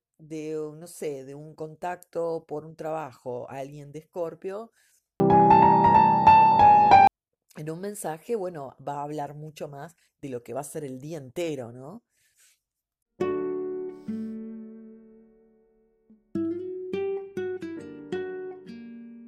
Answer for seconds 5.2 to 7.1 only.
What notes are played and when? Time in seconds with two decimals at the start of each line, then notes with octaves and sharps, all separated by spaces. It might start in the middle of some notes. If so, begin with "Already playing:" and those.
Already playing: C3 E3 G3
5.30 G#5
5.50 A5
5.62 A#5
5.84 A#5
5.95 A5
6.27 A5
6.59 G#5
6.91 G5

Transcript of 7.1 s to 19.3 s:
en un mensaje, bueno, va a hablar mucho más de lo que va a ser el día entero, ¿no?